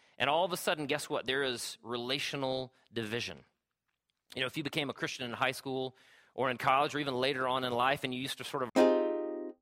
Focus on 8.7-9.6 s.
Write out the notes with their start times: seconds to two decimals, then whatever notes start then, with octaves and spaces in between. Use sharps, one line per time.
8.76 C4 D#4 F4 G4 G#4